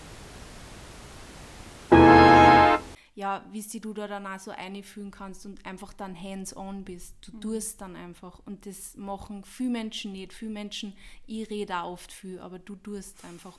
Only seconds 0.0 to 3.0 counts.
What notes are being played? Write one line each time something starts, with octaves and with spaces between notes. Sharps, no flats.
F1 E2 D#4 F4 A4 G#5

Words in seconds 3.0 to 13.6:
ja, wie sie du da dann auch so einfühlen kannst und einfach dann hands-on bist. Du mhm. tust dann einfach. Und das machen viele Menschen nicht. Viele Menschen, ich rede auch oft viel, aber du tust einfach.